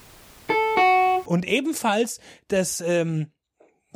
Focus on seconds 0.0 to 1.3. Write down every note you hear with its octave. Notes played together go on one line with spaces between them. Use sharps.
A4
F#4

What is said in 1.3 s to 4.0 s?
Und ebenfalls das ähm,